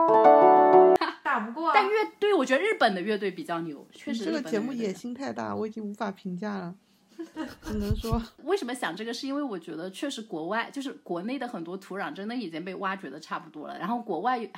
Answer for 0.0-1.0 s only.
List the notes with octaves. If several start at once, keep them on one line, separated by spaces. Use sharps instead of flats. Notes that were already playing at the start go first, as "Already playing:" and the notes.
Already playing: E4 B5
A3
A5
D4 F#5
F#3
D4
F#3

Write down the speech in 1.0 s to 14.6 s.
打不过啊，但乐队，我觉得日本的乐队比较牛，确实。这个节目野。心太大，我已经无法评价了，只能说 为什么想这个？是因为我觉得确实国外就是国内的很多土壤真的已经被挖掘的差不多了，然后国外